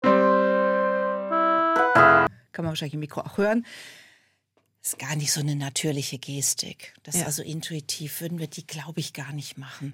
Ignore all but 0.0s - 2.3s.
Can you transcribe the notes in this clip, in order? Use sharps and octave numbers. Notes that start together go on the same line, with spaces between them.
G3 C4 C5
E4
B4 F#5
F1 E4 G#4 F5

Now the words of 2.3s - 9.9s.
Kann man wahrscheinlich im Mikro auch hören ist gar nicht so eine natürliche Gestik. Das ja. also intuitiv würden wir die, glaube ich, gar nicht machen.